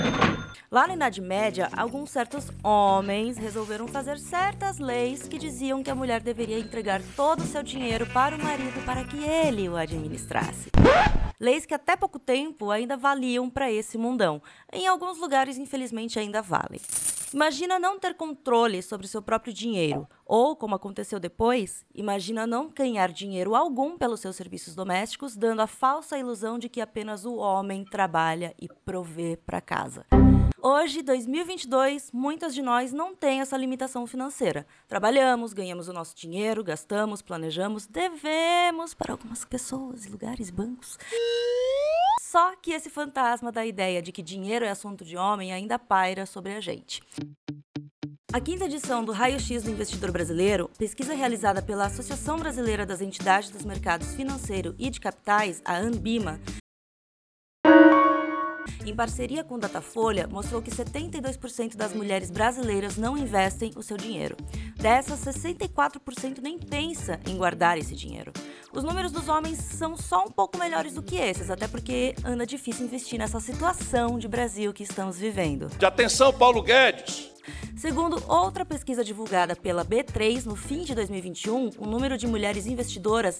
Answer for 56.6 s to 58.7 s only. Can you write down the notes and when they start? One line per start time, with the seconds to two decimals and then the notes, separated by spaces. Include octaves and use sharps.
57.65 D#4 E4 C#5 A#5 F#6
57.92 C#6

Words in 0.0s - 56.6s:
Lá na Idade Média, alguns certos homens resolveram fazer certas leis que diziam que a mulher deveria entregar todo o seu dinheiro para o marido para que ele o administrasse. Leis que até pouco tempo ainda valiam para esse mundão. Em alguns lugares, infelizmente, ainda valem. Imagina não ter controle sobre seu próprio dinheiro. Ou, como aconteceu depois, imagina não ganhar dinheiro algum pelos seus serviços domésticos, dando a falsa ilusão de que apenas o homem trabalha e provê para casa. Hoje, 2022, muitas de nós não têm essa limitação financeira. Trabalhamos, ganhamos o nosso dinheiro, gastamos, planejamos, devemos para algumas pessoas, lugares, bancos. Só que esse fantasma da ideia de que dinheiro é assunto de homem ainda paira sobre a gente. A quinta edição do Raio X do Investidor Brasileiro, pesquisa realizada pela Associação Brasileira das Entidades dos Mercados Financeiro e de Capitais, a ANBIMA,